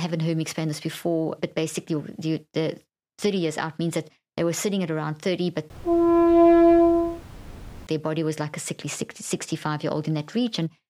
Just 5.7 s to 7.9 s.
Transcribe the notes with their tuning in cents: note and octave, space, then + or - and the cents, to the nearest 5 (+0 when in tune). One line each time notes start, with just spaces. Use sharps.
E4 +45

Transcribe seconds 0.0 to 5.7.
haven't heard me explain this before, but basically the, the 30 years out means that they were sitting at around 30, but